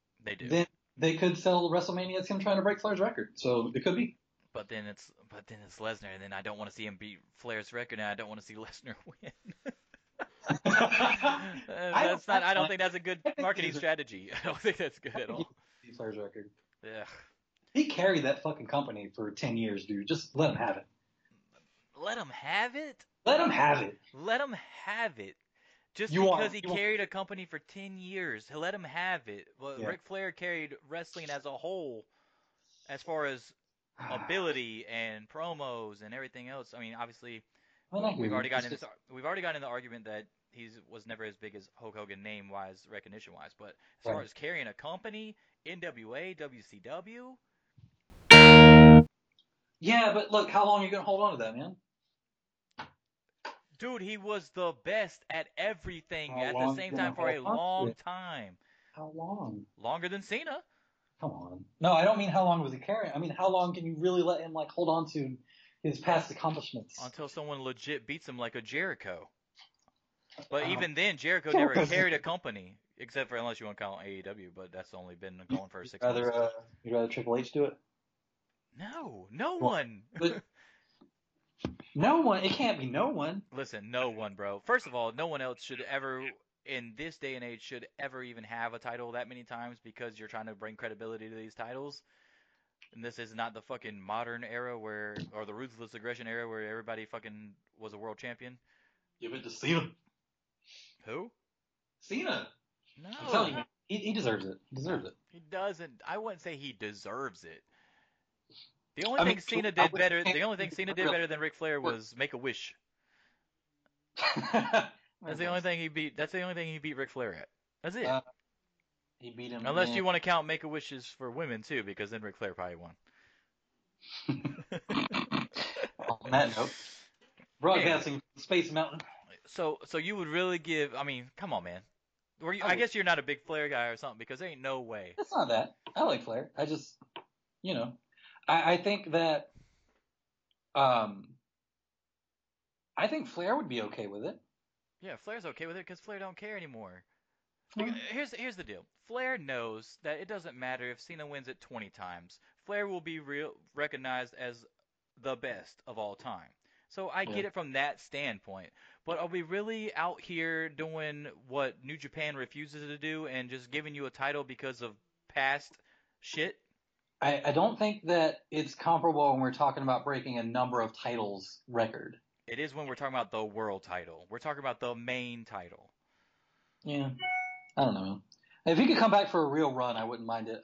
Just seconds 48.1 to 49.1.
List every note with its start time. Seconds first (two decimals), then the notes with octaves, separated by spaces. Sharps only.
48.31 D#2 A#4